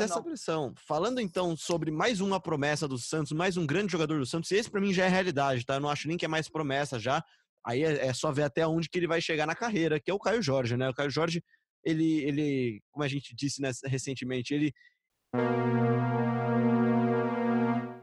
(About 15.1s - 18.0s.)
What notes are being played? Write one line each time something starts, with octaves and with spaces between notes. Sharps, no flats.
B2 A#3